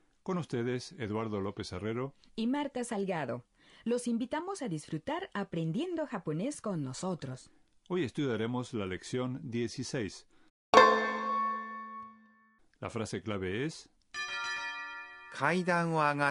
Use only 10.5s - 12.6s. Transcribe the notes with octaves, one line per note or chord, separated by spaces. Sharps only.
A3 C5 C#6 A6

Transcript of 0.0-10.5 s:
Con ustedes, Eduardo López Herrero y Marta Salgado. Los invitamos a disfrutar aprendiendo japonés con nosotros. Hoy estudiaremos la lección 16.